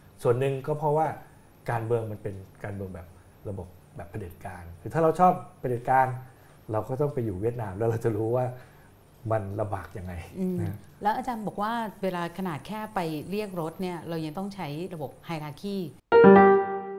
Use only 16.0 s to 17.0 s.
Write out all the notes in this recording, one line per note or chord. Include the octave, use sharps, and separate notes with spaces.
A#4
G3
G4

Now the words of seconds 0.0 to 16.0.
ส่วนหนึ่งก็เพราะว่าการเมืองมันเป็นการเมืองแบบระบบแบบเผด็จการ คือถ้าเราชอบเผด็จการเราก็ต้องไปอยู่เวียดนามแล้วเราจะรู้ว่ามันลำบากยังไงอืมนะแล้วอาจารย์บอกว่าเวลาขนาดแค่ไป เรียกรถเนี่ยเรายังต้องใช้ระบบ hierarchy